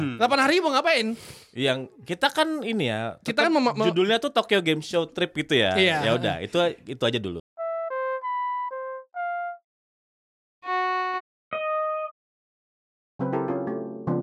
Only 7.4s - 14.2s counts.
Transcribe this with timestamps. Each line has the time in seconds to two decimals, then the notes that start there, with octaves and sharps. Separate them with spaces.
7.59 E5
7.90 C5
8.23 B5
8.71 C5
9.16 F5
10.65 F#4
11.53 D#5
13.19 C#3 F#3 C4 B4
13.33 E4 G4 A4 A#4 C5
13.48 C#4 F4
13.67 A3 F#4 G4
14.07 C#3 F3 G#3 B3 C4 D4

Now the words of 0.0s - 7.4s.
Hmm. 8 hari mau ngapain? Yang kita kan ini ya. Kita kan judulnya tuh Tokyo Game Show Trip gitu ya. Iya. Ya udah, itu itu aja dulu.